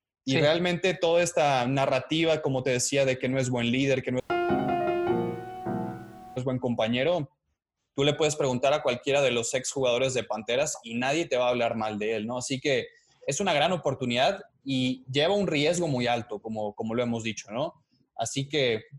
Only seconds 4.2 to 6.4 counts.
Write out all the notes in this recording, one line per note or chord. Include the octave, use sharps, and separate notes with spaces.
F4 F5
C#2 C3 D#3 G#3 C4 F#4 F#5
F#5
F4 F5
D#5
F4 F5
C2 A#2 F3 A#3 F#4 F#5
C2 A#2 F3 A#3